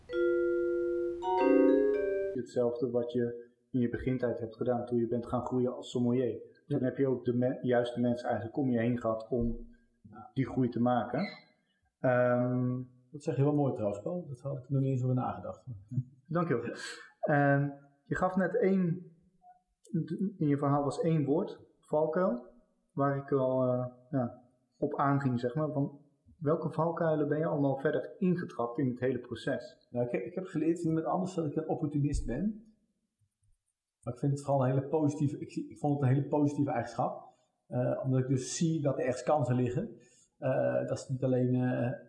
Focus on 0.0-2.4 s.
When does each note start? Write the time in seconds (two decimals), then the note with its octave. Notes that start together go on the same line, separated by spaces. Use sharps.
0.09 F4 B4
1.22 F#4 F#5 A#5
1.38 C#4 D#4 F#4 G4 B4 C5
1.68 G#4
1.94 G4 D5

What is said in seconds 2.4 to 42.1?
hetzelfde wat je in je begintijd hebt gedaan toen je bent gaan groeien als sommelier. Toen heb je ook de me juiste mensen eigenlijk om je heen gehad om die groei te maken. Um, dat zeg je wel mooi trouwens, Paul. Dat had ik nog niet eens over nagedacht. Dankjewel. Uh, je gaf net één, in je verhaal was één woord, valkuil, waar ik al uh, ja, op aanging, zeg maar. Van welke valkuilen ben je allemaal verder ingetrapt in het hele proces? Nou, ik, ik heb geleerd met anders dat ik een opportunist ben. Maar ik vind het vooral een hele positieve, ik, ik vond het een hele positieve eigenschap. Uh, omdat ik dus zie dat er ergens kansen liggen. Uh, dat is niet alleen, uh,